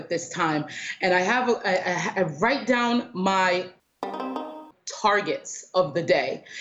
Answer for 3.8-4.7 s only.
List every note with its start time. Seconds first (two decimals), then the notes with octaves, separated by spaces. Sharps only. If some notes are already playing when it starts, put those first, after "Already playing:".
4.03 G3
4.14 D#4
4.20 C4
4.36 D#4